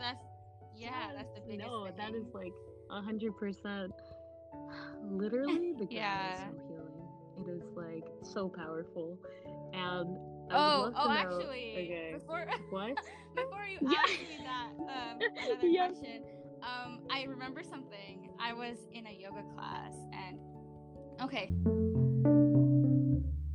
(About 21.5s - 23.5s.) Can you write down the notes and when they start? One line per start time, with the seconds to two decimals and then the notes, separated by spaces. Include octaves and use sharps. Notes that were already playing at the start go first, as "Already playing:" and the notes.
Already playing: F2
21.66 A3
21.95 C3
22.25 D4
22.55 C3
22.84 C4
23.13 D2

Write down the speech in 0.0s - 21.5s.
that's yeah, that's the biggest. No, thing. that is like a hundred percent. Literally, the yeah. is so healing. It is like so powerful, and oh, oh, actually, okay. before what? before you yeah. ask me that, um, another yeah. question. Um, I remember something. I was in a yoga class, and okay,